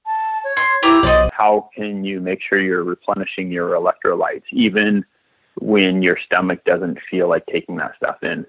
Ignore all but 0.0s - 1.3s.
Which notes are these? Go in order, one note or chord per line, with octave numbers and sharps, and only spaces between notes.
A5
C#5
C6 G#6
E4 G4 A#5 D6
B1 F#3 C5 D5 D#5